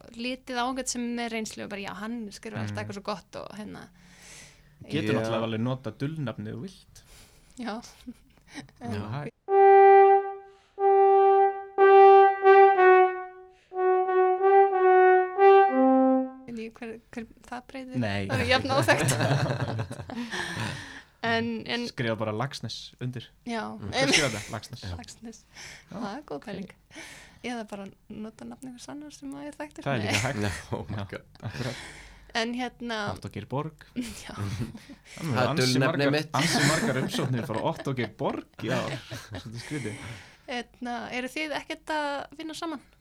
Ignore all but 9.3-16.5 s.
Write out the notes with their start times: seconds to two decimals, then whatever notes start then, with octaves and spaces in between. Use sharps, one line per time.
9.50 G4
10.80 G4
11.78 G4
12.44 G4
12.77 F#4
13.74 F#4
14.07 F#4
14.41 G4
14.73 F#4
15.38 G4
15.71 C4